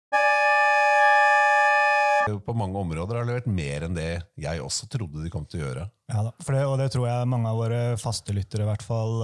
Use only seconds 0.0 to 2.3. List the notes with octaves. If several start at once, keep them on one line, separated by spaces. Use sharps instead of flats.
D5 G#5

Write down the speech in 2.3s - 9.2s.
på mange områder har levert mer enn det jeg også trodde de kom til å gjøre. Ja, da, det, og det tror jeg mange av våre faste lyttere i hvert fall